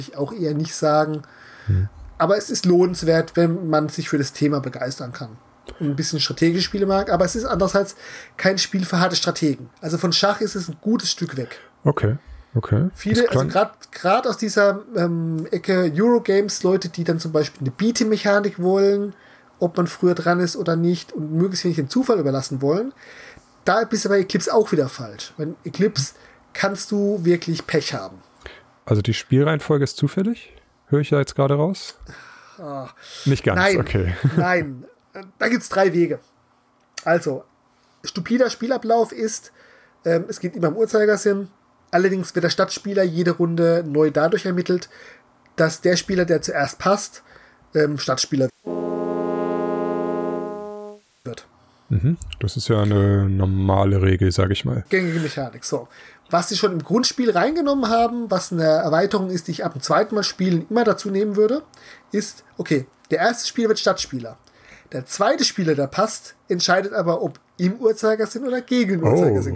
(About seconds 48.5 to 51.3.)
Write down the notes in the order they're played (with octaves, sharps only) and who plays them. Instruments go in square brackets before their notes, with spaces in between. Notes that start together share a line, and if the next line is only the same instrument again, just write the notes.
[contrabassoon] F2 [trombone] G#3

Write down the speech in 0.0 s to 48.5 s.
ich auch eher nicht sagen. Aber es ist lohnenswert, wenn man sich für das Thema begeistern kann. Und ein bisschen strategische Spiele mag, aber es ist andererseits kein Spiel für harte Strategen. Also von Schach ist es ein gutes Stück weg. Okay, okay. Viele, also gerade gerade aus dieser ähm, Ecke Eurogames, Leute, die dann zum Beispiel eine Beat'em-Mechanik wollen, ob man früher dran ist oder nicht und möglichst wenig den Zufall überlassen wollen, da bist du bei Eclipse auch wieder falsch. Bei Eclipse kannst du wirklich Pech haben. also die Spielreihenfolge ist zufällig? Höre ich da jetzt gerade raus? Nicht ganz, Ah. Nein, okay. nein, da gibt es drei Wege. Also, stupider Spielablauf ist, ähm, es geht immer im Uhrzeigersinn. Allerdings wird der Stadtspieler jede Runde neu dadurch ermittelt, dass der Spieler, der zuerst passt, ähm, Stadtspieler